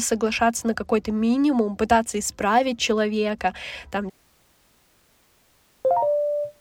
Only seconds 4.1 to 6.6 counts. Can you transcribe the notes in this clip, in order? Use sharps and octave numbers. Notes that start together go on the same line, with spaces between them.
C5
F5
A#5
D5